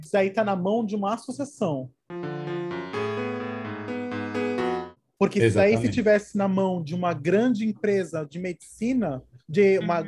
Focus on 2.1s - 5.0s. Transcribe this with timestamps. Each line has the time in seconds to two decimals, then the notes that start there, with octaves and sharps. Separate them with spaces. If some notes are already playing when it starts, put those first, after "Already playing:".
Already playing: F3
2.23 D3
2.47 F3
2.71 F#2
2.93 A2 G#4
3.17 B3
3.40 A2
3.65 G#2
3.88 B3
4.11 G#2
4.34 B3 G#4
4.58 F2 F#4